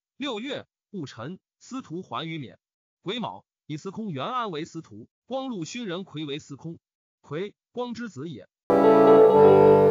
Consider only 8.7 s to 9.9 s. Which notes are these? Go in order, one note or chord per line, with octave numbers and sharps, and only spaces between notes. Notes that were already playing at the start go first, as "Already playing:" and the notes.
Already playing: C#3 G3 C#4 E4 G4 B4
A4
A4
G2 D3 G3 D4 A4
G4
A4
A4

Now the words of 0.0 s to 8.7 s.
六月戊辰，司徒还于免。癸卯，以司空元安为司徒，光禄勋人魁为司空。魁，光之子也。